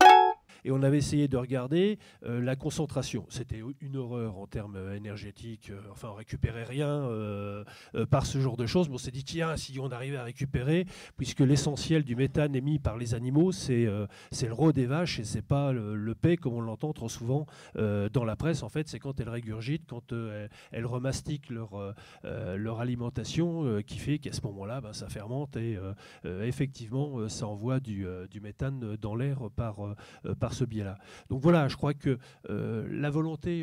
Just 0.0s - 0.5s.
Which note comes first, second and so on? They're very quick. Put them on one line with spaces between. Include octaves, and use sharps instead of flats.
F#4 G#5 A4